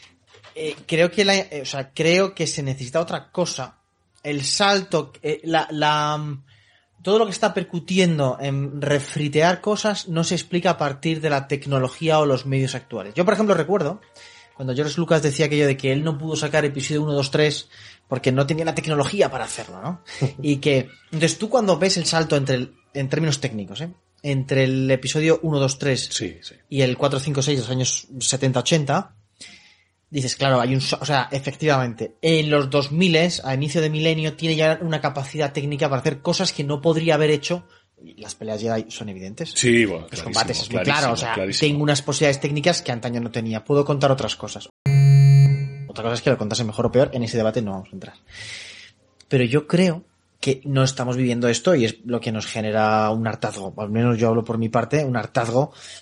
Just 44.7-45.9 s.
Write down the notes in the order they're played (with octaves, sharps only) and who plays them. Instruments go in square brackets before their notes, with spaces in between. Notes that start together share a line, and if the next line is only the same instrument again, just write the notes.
[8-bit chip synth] C#3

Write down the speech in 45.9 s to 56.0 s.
Otra cosa es que lo contase mejor o peor, en ese debate no vamos a entrar. Pero yo creo que no estamos viviendo esto y es lo que nos genera un hartazgo. Al menos yo hablo por mi parte, un hartazgo